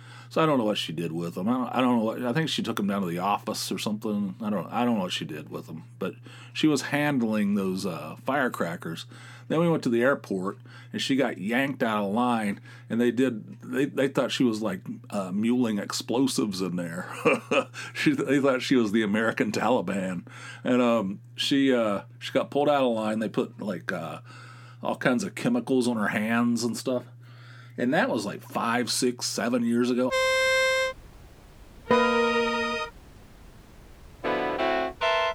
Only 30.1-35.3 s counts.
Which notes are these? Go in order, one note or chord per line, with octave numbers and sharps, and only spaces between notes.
C5
A#3 A#4 B4 D#5 D#6
B2 D3 F3 B3 E4
A2 C4 E4 F#4
A#4 B4 E5 A5 C6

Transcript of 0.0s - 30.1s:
So I don't know what she did with them. I don't, I don't know. What, I think she took them down to the office or something. I don't. I don't know what she did with them. But she was handling those uh, firecrackers. Then we went to the airport, and she got yanked out of line. And they did. They, they thought she was like uh, muling explosives in there. she, they thought she was the American Taliban, and um, she uh, she got pulled out of line. They put like uh, all kinds of chemicals on her hands and stuff and that was like five, six, seven years ago.